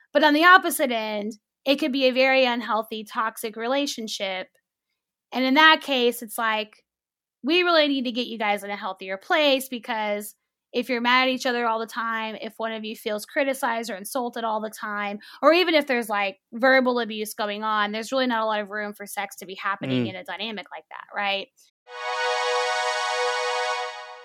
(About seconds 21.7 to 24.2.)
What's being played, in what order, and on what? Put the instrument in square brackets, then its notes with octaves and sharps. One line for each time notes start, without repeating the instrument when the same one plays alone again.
[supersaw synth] B4 D#5 F#5 G#5 A#5 C#6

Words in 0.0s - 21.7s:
But on the opposite end, it could be a very unhealthy, toxic relationship. And in that case, it's like, we really need to get you guys in a healthier place because if you're mad at each other all the time, if one of you feels criticized or insulted all the time, or even if there's like verbal abuse going on, there's really not a lot of room for sex to be happening Mm. in a dynamic like that, right?